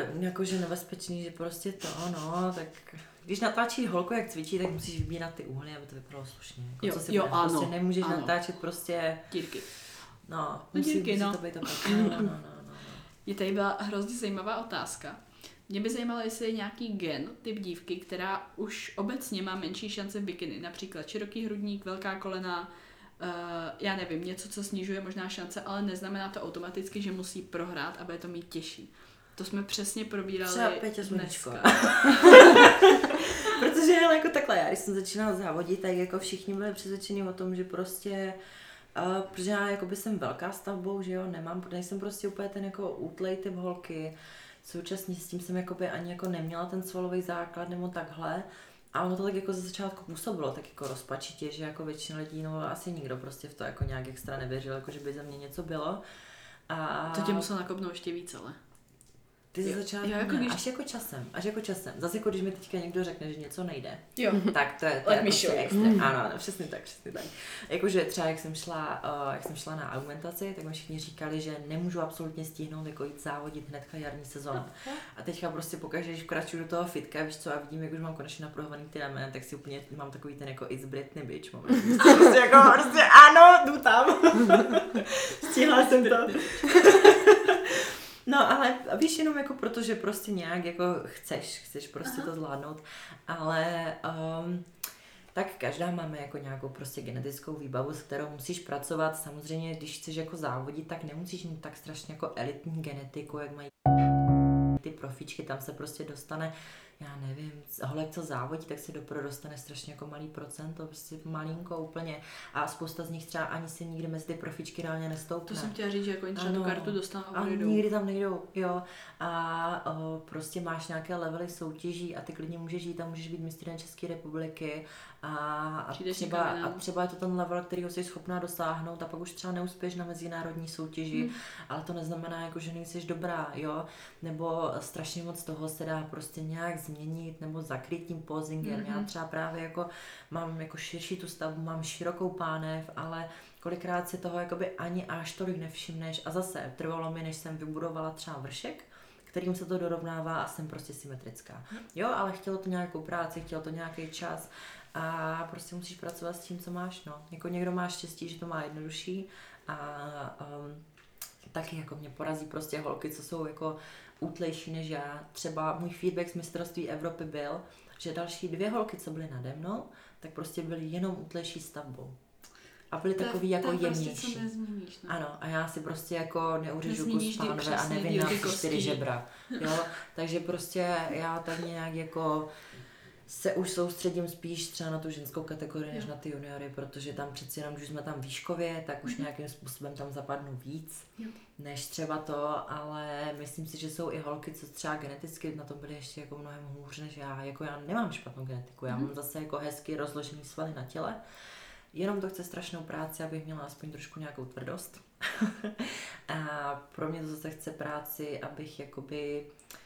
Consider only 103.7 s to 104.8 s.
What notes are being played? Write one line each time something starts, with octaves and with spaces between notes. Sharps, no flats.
C#2 F#5
C#2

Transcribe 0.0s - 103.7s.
jakože nebezpečný, že prostě to, no, tak když natáčí holku, jak cvičí, tak musíš vybírat ty úhly, aby to vypadalo slušně. Jako, Jo, co si jo, budeme, ano, prostě nemůžeš ano. natáčet prostě, Dírky. no, No, musí, díky, musí no. to být opak. No, no, no, no, no. Je tady byla hrozně zajímavá otázka. Mě by zajímalo, jestli je nějaký gen, typ dívky, která už obecně má menší šance v bikini. Například široký hrudník, velká kolena, uh, já nevím, něco, co snižuje možná šance, ale neznamená to automaticky, že musí prohrát a bude to mít těžší. To jsme přesně probírali Třeba Peťa dneska. Protože hele, jako takhle, já když jsem začínala závodit, tak jako všichni byli přesvědčeni o tom, že prostě Uh, protože já jakoby jsem velká stavbou, že jo, nemám, nejsem prostě úplně ten jako útlej typ holky, současně s tím jsem jakoby ani jako neměla ten svalový základ nebo takhle, a ono to tak jako ze začátku působilo tak jako rozpačitě, že jako většina lidí, no asi nikdo prostě v to jako nějak extra nevěřil, jako že by za mě něco bylo. A To tě musel nakopnout ještě víc, ale. Ty ze začátku jo, jako ne, když- až jako časem, až jako časem. Zase jako když mi teďka někdo řekne, že něco nejde, Jo. tak to je, to je me prostě extra. Ano, ano, přesně tak, přesně tak. Jakože třeba jak jsem šla, uh, jak jsem šla na augmentaci, tak mi všichni říkali, že nemůžu absolutně stihnout jako jít závodit hnedka jarní sezónu. A teďka prostě pokaždé, když vkračuju do toho fitka, víš co, a vidím, jak už mám konečně naprohovaný ty ramen, tak si úplně mám takový ten jako it's Britney bitch moment. Prostě jako prostě ano, jdu tam. Stihla jsem to. No, ale víš, jenom jako proto, že prostě nějak jako chceš, chceš prostě Aha. to zvládnout, ale um, tak každá máme jako nějakou prostě genetickou výbavu, s kterou musíš pracovat. Samozřejmě, když chceš jako závodit, tak nemusíš mít tak strašně jako elitní genetiku, jak mají